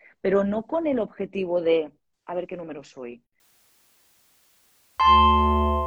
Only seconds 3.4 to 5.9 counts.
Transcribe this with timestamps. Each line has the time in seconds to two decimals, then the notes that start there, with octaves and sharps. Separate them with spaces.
5.00 D2 A5 C6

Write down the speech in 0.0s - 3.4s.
pero no con el objetivo de a ver qué número soy.